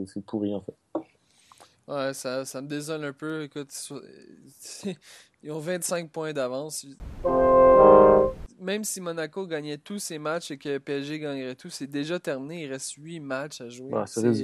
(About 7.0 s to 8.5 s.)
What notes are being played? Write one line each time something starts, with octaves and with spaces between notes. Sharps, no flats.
F2 C3 F3 C5
G#2 D#3 G3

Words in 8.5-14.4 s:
Même si Monaco gagnait tous ses matchs et que PSG gagnerait tout, c'est déjà terminé. Il reste 8 matchs à jouer.